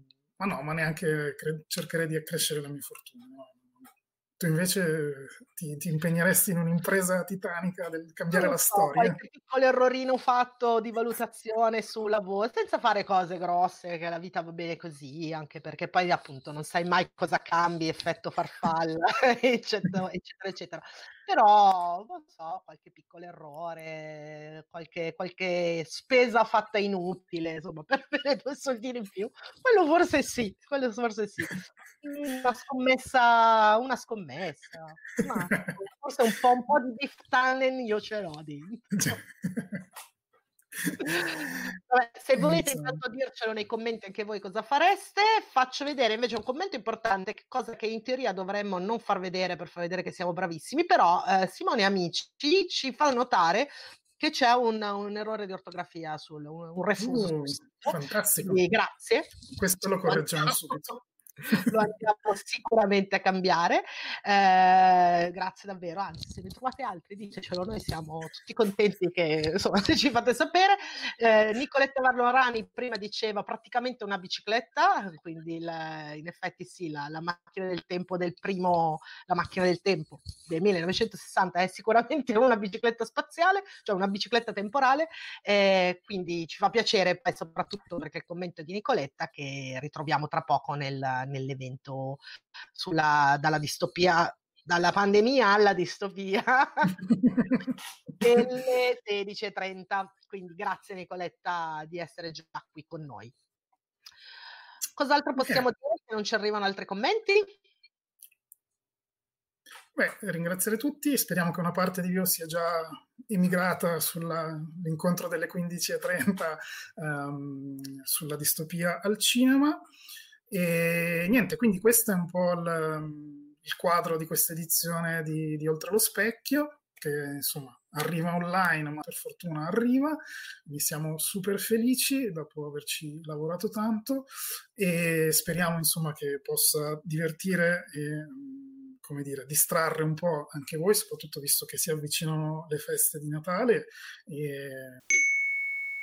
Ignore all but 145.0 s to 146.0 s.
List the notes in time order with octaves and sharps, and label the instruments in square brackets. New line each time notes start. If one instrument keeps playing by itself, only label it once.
[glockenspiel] C#7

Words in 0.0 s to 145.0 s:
ma no, ma neanche cre- cercherei di accrescere la mia fortuna. No? Tu invece ti, ti, impegneresti in un'impresa titanica del cambiare la so, storia. Qualche piccolo errorino fatto di valutazione sul lavoro, senza fare cose grosse, che la vita va bene così, anche perché poi appunto non sai mai cosa cambi, effetto farfalla, eccetera, eccetera, eccetera però non so, qualche piccolo errore, qualche, qualche spesa fatta inutile, insomma, per avere due soldini in più, quello forse sì, quello forse sì. Una scommessa, una scommessa, ma forse un po', un po' di talent io ce l'ho dentro. Vabbè, se volete intanto dircelo nei commenti anche voi cosa fareste, faccio vedere invece un commento importante, cosa che in teoria dovremmo non far vedere per far vedere che siamo bravissimi, però eh, Simone Amici ci fa notare che c'è un, un errore di ortografia sul un, un refuso. Uh, fantastico. Quindi, grazie. Questo lo correggiamo subito. Lo andiamo sicuramente a cambiare. Eh, grazie davvero, anzi se ne trovate altri ditecelo, noi siamo tutti contenti che insomma se ci fate sapere. Eh, Nicoletta Varlorani prima diceva praticamente una bicicletta, quindi il, in effetti sì, la, la, macchina del tempo del primo, la macchina del tempo del 1960 è sicuramente una bicicletta spaziale, cioè una bicicletta temporale, eh, quindi ci fa piacere, poi soprattutto perché il commento è di Nicoletta che ritroviamo tra poco nel nell'evento sulla, dalla distopia dalla pandemia alla distopia delle 16.30. Quindi grazie Nicoletta di essere già qui con noi. Cos'altro possiamo okay. dire se non ci arrivano altri commenti? Beh, ringraziare tutti, speriamo che una parte di voi sia già emigrata sull'incontro delle 15.30 um, ehm, sulla distopia al cinema. E niente, quindi questo è un po' il, il quadro di questa edizione di, di Oltre lo Specchio, che insomma arriva online, ma per fortuna arriva. Quindi siamo super felici dopo averci lavorato tanto e speriamo insomma che possa divertire e come dire, distrarre un po' anche voi, soprattutto visto che si avvicinano le feste di Natale e,